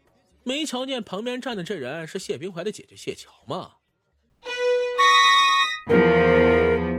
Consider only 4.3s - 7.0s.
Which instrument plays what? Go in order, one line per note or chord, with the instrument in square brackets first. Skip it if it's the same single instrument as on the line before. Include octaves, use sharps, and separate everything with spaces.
[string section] B4
[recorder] C#6 [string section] D#6 A#6 B6
[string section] E2 F3 [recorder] A#4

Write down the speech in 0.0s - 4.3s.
没瞧见旁边站的这人是谢平怀的姐姐谢桥吗？